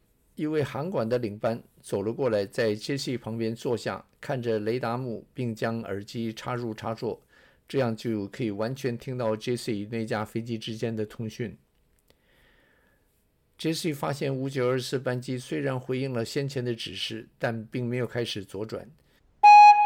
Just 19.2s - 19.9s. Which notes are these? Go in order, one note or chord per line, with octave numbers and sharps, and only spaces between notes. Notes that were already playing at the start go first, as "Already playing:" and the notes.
G#5